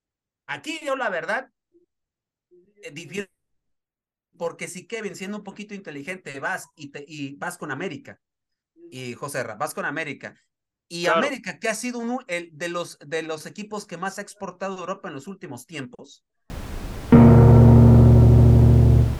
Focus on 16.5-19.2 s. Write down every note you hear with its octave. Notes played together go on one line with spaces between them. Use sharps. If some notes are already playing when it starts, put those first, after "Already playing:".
D2 A#2 D3 A#3